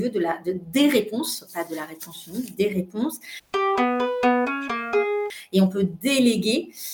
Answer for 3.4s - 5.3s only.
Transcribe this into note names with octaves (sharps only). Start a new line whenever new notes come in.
G4
B3
B4
B3
C#4
A#3
G#4